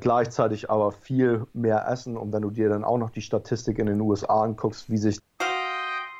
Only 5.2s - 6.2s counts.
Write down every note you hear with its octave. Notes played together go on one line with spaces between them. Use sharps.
F#4 D#5 F5 G5 C6 E6 C7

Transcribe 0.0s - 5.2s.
gleichzeitig aber viel mehr Essen. Und wenn du dir dann auch noch die Statistik in den USA anguckst, wie sich